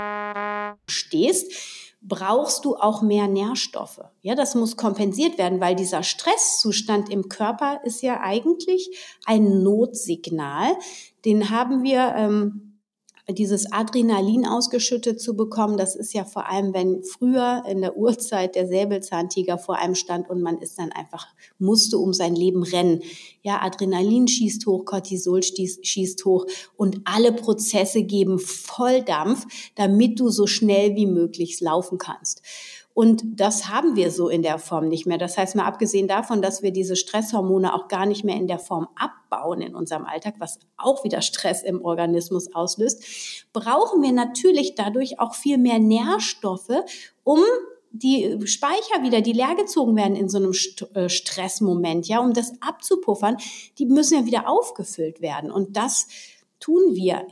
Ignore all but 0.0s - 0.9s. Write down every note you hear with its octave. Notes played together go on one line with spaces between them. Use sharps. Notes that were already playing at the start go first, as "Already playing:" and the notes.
Already playing: G#3
G#3